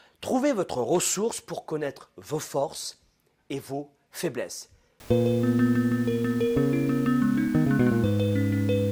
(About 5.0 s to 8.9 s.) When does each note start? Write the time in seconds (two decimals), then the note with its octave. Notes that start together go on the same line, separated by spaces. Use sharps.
5.10 A#2 B4
5.26 B4
5.43 B3
5.59 B3
5.75 B3
5.92 B3
6.07 A#4
6.24 B3
6.40 A#4
6.56 C#3 B3
6.73 E4
6.89 B3
7.06 B3
7.22 G#3
7.37 D#4
7.55 D#3 B3
7.66 C#3 G#3
7.79 B2
7.87 G#3
7.92 A#2
8.04 G#2 B4
8.20 B4
8.35 C#4
8.52 C#4
8.69 B4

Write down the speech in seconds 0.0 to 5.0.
Trouver votre ressource pour connaître vos forces et vos faiblesse.